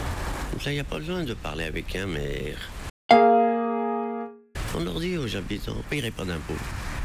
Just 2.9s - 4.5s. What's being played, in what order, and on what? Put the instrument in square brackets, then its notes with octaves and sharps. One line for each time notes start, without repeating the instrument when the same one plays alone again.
[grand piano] A#3 G#4 [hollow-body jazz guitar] F5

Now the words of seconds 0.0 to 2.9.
Ça, il n'y a pas besoin de parler avec un maire.